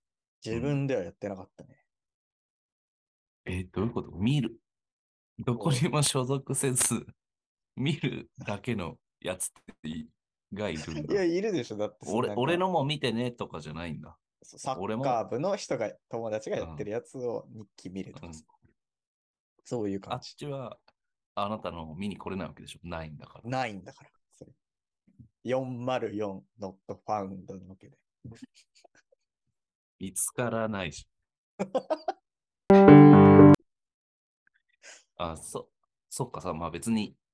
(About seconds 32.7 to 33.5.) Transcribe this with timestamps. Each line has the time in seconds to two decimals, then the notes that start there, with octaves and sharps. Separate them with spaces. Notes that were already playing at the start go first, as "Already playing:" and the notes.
Already playing: G3
32.88 D3
33.13 G2
33.39 D3